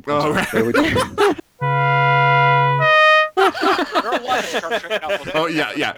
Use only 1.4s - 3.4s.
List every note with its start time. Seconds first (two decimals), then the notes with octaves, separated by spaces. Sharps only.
1.61 C#3 B4 F5
2.80 D#5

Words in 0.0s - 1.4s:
Oh, right. That would-